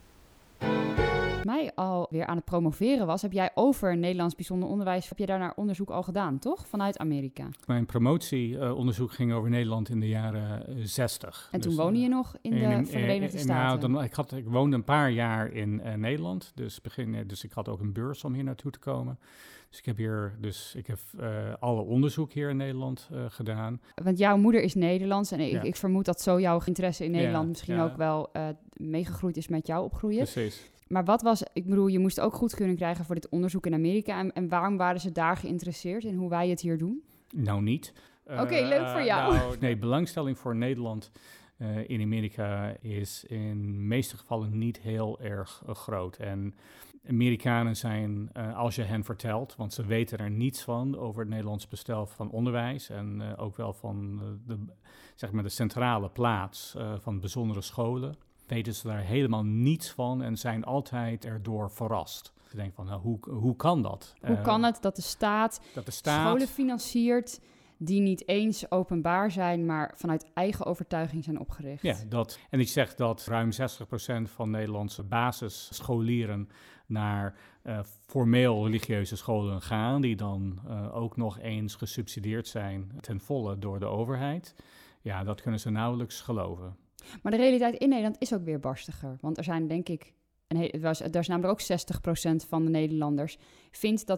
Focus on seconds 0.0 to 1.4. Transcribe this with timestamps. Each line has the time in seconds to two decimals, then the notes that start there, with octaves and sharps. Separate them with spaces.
0.61 C3 D#3 A3 B4
0.97 G1 C#3 F#4 A4 A#4 F#5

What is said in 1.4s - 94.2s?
mij alweer aan het promoveren was, heb jij over Nederlands bijzonder onderwijs, heb je daar naar onderzoek al gedaan, toch? Vanuit Amerika. Mijn promotieonderzoek ging over Nederland in de jaren 60. En toen dus, woonde je nog in de in, Verenigde Staten? Nou, dan, ik, had, ik woonde een paar jaar in Nederland, dus, begin, dus ik had ook een beurs om hier naartoe te komen. Dus ik heb hier, dus ik heb uh, alle onderzoek hier in Nederland uh, gedaan. Want jouw moeder is Nederlands en ik, ja. ik vermoed dat zo jouw interesse in Nederland ja, misschien ja. ook wel uh, meegegroeid is met jou opgroeien. Precies. Maar wat was, ik bedoel, je moest ook goed kunnen krijgen voor dit onderzoek in Amerika. En, en waarom waren ze daar geïnteresseerd in hoe wij het hier doen? Nou, niet. Oké, okay, leuk voor jou. Nou, nee, belangstelling voor Nederland uh, in Amerika is in de meeste gevallen niet heel erg uh, groot. En Amerikanen zijn, als je hen vertelt, want ze weten er niets van over het Nederlands bestel van onderwijs en ook wel van de, zeg maar de centrale plaats van bijzondere scholen, weten ze daar helemaal niets van en zijn altijd erdoor verrast. Je denkt van, nou, hoe, hoe kan dat? Hoe kan het dat de staat, dat de staat scholen financiert die niet eens openbaar zijn, maar vanuit eigen overtuiging zijn opgericht. Ja, dat. En ik zeg dat ruim 60% van Nederlandse basisscholieren naar uh, formeel religieuze scholen gaan, die dan uh, ook nog eens gesubsidieerd zijn ten volle door de overheid. Ja, dat kunnen ze nauwelijks geloven. Maar de realiteit in Nederland is ook weer barstiger. Want er zijn denk ik, een er, was, er is namelijk ook 60% van de Nederlanders vindt dat